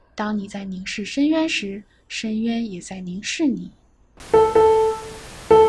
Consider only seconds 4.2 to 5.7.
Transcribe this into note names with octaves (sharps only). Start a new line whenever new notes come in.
A4
A4
A4